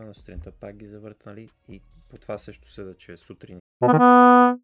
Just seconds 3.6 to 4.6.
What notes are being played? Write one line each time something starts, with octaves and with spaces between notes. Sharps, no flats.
B2
B3
D#3
B3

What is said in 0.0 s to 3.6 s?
на сутринта пак ги завърта, нали? И по това също съда, че сутрин